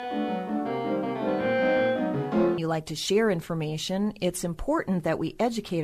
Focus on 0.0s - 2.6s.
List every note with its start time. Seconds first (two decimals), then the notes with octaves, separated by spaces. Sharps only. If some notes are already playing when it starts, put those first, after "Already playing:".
Already playing: B3
0.10 A3 D4 F#4
0.28 F#3
0.47 A3 D4 F#4
0.65 C3 A#3
0.84 D#3 G3 C4
1.02 C3 A#3
1.15 A3
1.20 D#3 G3 C4
1.27 B3
1.39 A#2 C4
1.58 F#3 B3 D#4
1.76 A#2
1.95 F#3 B3 D#4
2.13 C#3 B3
2.32 F3 A3 C#4 F4